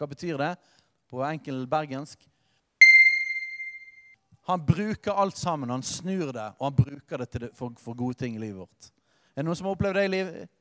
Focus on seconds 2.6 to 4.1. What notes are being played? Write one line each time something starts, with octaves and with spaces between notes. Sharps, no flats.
C7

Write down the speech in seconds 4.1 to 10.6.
Han bruker alt sammen. Han snur det, og han bruker det, det for, for, gode ting i livet vårt. Er det noen som har opplevd det i livet?